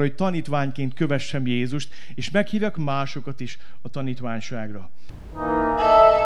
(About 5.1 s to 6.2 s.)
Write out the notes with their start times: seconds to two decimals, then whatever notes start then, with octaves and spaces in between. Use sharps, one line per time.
5.34 E3 A#3 D#4
5.79 A4 D#5 E5